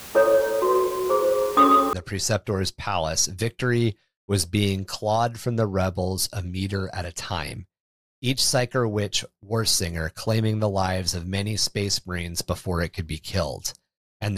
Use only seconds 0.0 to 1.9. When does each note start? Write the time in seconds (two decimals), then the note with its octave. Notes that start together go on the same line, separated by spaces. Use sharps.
0.15 E4 A4 C#5
0.62 F#4 B4
1.09 E4 G#4 C5
1.57 C#4 F#4 A4 C#5 D#6